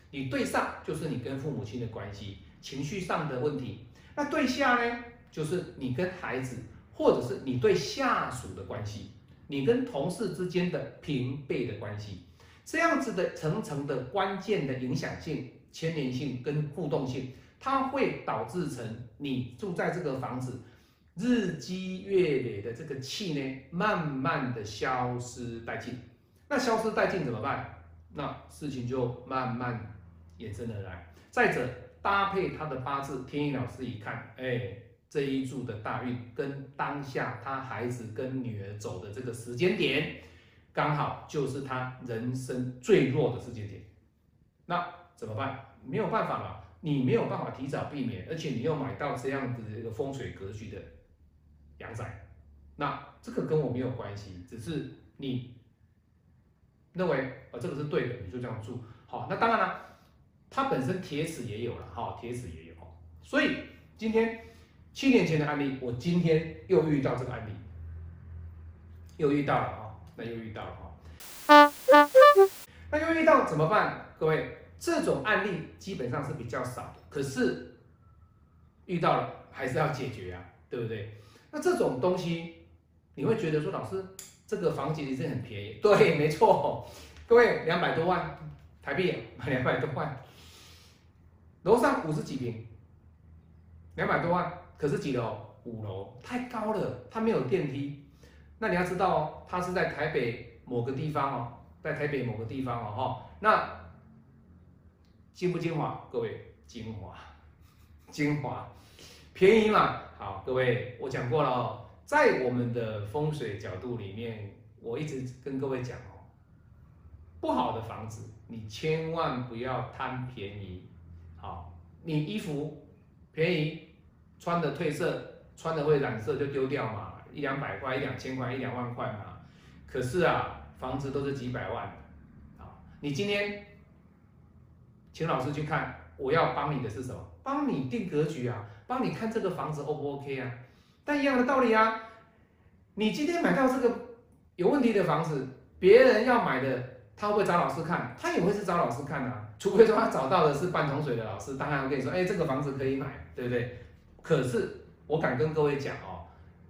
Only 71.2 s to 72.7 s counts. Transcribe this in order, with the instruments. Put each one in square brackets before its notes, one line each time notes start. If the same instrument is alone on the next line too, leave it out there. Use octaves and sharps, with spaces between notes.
[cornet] D4
[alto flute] C5
[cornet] D4 [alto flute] D5
[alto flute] C5
[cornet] D5
[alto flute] G4